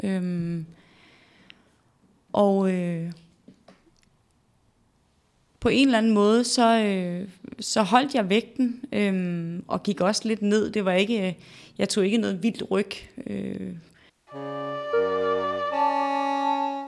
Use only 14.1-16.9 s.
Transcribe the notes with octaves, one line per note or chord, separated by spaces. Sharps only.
C#3 D5
F#2 A#4
C#4 A5